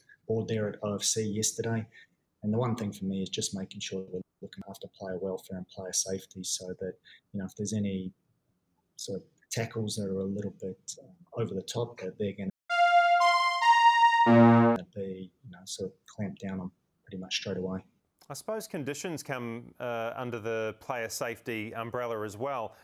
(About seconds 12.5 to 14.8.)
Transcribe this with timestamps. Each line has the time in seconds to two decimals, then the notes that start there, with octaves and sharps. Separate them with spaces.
12.69 F5
13.20 C6
13.61 A#5
14.26 A#2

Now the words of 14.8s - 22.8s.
to be, you know, sort of clamped down on pretty much straight away. I suppose conditions come uh, under the player safety umbrella as well.